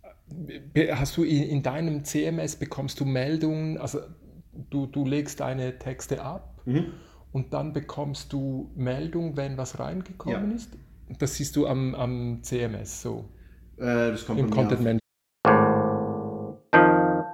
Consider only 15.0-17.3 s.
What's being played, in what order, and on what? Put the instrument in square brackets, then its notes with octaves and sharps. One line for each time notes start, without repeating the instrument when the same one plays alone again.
[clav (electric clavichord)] G#1 A2 [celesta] C5 D6
[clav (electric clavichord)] F2 D#3 F3 [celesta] F5 A5 G6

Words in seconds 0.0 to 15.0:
ja. hast du in, in, deinem CMS, bekommst du Meldungen, also du, du legst deine Texte ab mhm. und dann bekommst du Meldungen, wenn was reingekommen ja. ist. Das siehst du am, am CMS so. Äh, das kommt Im Content Management.